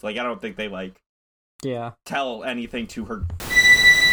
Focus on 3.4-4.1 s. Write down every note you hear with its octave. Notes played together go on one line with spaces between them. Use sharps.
B6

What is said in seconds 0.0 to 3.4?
Like I don't think they like yeah. tell anything to her